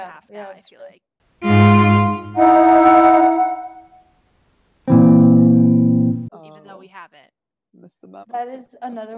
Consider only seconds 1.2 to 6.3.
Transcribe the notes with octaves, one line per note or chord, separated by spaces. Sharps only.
G#2 F4
D#4 E4 F#5
A#2 E3 C4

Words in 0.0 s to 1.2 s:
Yeah, half yeah, now, I feel true. like,